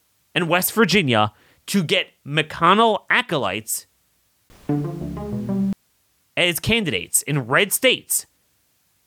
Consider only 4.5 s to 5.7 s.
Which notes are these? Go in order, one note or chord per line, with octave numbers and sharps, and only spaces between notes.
D3
F3
D2
G#3
B2
G3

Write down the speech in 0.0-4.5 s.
and West Virginia to get McConnell acolytes